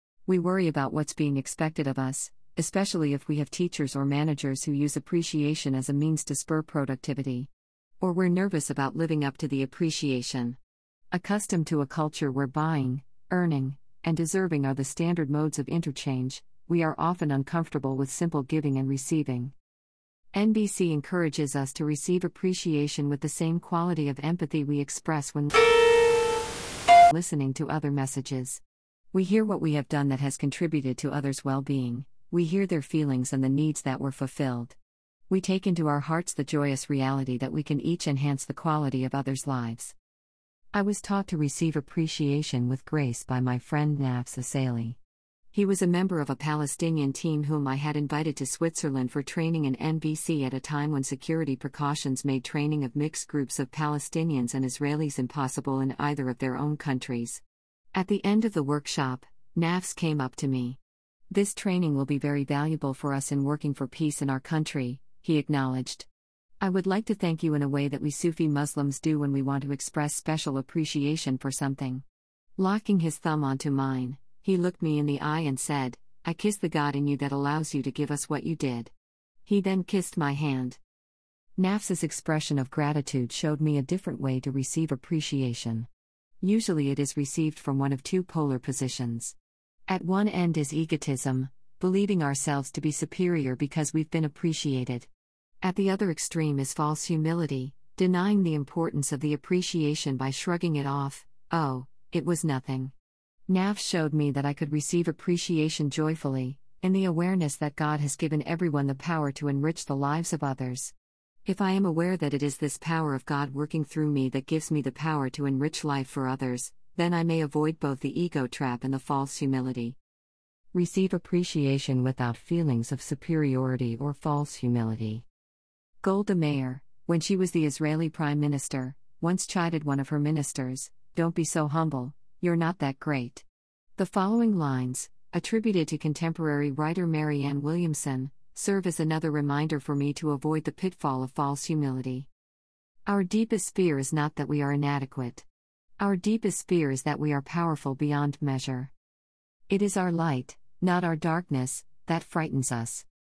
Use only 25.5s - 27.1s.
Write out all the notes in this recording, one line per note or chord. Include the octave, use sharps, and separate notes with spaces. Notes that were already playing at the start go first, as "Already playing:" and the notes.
A4 A#4
B4 F5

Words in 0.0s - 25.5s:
We worry about what's being expected of us, especially if we have teachers or managers who use appreciation as a means to spur productivity. Or we're nervous about living up to the appreciation. Accustomed to a culture where buying, earning, and deserving are the standard modes of interchange, we are often uncomfortable with simple giving and receiving. NVC encourages us to receive appreciation with the same quality of empathy we express when